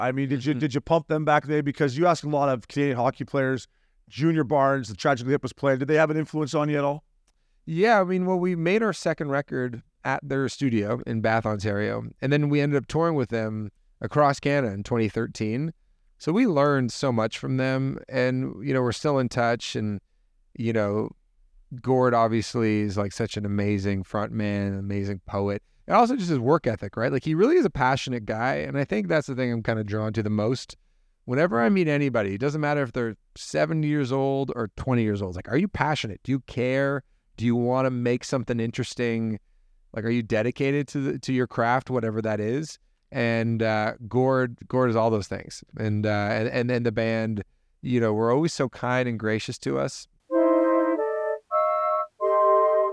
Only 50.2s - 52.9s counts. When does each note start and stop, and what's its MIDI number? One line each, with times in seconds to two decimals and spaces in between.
50.31 50.96 63
50.31 50.96 64
50.31 50.96 72
50.31 50.96 84
50.96 51.32 69
50.96 51.32 74
50.96 51.32 75
51.52 52.00 75
51.52 52.00 77
51.52 52.00 85
51.52 52.00 88
52.21 52.88 67
52.21 52.88 69
52.21 52.88 75
52.21 52.88 84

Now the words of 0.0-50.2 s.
I mean, did you mm-hmm. did you pump them back there? Because you asked a lot of Canadian hockey players. Junior Barnes, the Tragically Hip was playing. Did they have an influence on you at all? Yeah, I mean, well, we made our second record at their studio in Bath, Ontario, and then we ended up touring with them across Canada in 2013. So we learned so much from them, and you know, we're still in touch, and you know, Gord obviously is like such an amazing frontman, amazing poet. And also just his work ethic, right? Like he really is a passionate guy. And I think that's the thing I'm kind of drawn to the most. Whenever I meet anybody, it doesn't matter if they're 70 years old or 20 years old. It's like, are you passionate? Do you care? Do you want to make something interesting? Like, are you dedicated to the, to your craft, whatever that is? And uh, Gord, Gord is all those things. And uh, and and then the band, you know, we're always so kind and gracious to us.